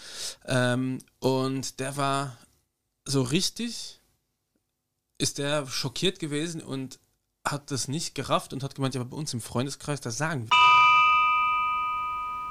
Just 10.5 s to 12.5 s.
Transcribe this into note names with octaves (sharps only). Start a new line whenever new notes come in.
B5 D#6 D7 E7 F#7